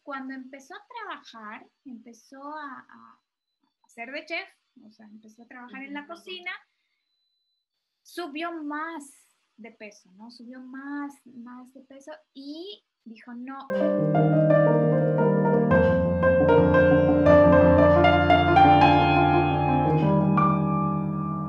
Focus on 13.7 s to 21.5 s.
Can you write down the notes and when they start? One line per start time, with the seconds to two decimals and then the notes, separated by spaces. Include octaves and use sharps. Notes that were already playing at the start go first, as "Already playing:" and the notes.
Already playing: G3 C5
13.80 D4 D5
13.98 D#3
14.15 D#3 F5
14.32 D4 D#5
14.50 D4 D5
14.66 A#3 A#4
14.84 D#3
14.92 C5
15.01 A#3
15.18 G3 A#4
15.37 A#3
15.45 A#4
15.53 A#3
15.70 F2 C5
15.88 F2
16.05 F2
16.23 F2 C5
16.40 D3
16.49 A#4
16.58 F2
16.74 F2 C5
16.91 D3
17.09 D3
17.26 F2 D5
17.44 F2
17.52 C5
17.61 F2
17.78 D3 D5
17.96 F4
18.04 F5
18.13 F4
18.30 D3 F5
18.48 F4
18.56 G5
18.64 D3
18.81 F4 G#5
18.99 D3
19.17 F4
19.34 F4
19.51 D3
19.68 C4
19.86 D#3
20.02 G3
20.20 G3
20.37 G3 D6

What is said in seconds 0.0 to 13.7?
cuando empezó a trabajar, empezó a, a, ser de chef, o sea, empezó a trabajar en la cocina, subió más de peso, ¿no? Subió más, más de peso y dijo, no,